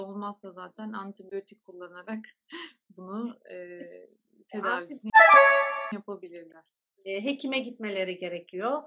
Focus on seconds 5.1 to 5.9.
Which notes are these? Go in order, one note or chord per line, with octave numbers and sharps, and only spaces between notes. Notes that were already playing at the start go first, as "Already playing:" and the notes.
A5
E5
G#5
D6
C#5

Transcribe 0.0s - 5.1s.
olmazsa zaten antibiyotik kullanarak bunu eee, tedavisini